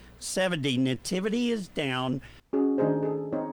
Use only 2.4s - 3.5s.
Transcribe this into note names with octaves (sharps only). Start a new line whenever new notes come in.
C#4 F#4 G#4
D#3 A3 D4 D#4 G#4 C5
G#4 A4
C4 D#4 C#5